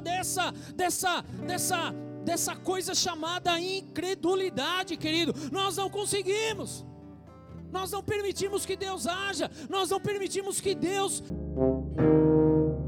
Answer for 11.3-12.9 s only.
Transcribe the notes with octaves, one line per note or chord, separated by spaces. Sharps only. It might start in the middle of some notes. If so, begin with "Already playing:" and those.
Already playing: D2 D3 F3 G#3
C3
D2 C3 D#3 F3 A#3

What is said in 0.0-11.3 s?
dessa dessa dessa dessa coisa chamada incredulidade, querido. Nós não conseguimos. Nós não permitimos que Deus haja, nós não permitimos que Deus